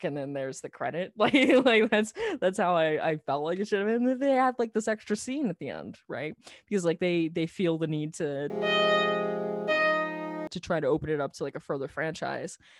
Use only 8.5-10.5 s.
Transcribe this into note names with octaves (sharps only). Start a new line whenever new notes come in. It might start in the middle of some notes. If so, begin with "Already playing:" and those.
Already playing: C3 F3 G#3
D#5
F3 G#3 D#4 D#5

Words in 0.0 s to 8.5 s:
and then there's the credit. Like like that's that's how I, I felt like it should have been. They had like this extra scene at the end right? Because like they they feel the need to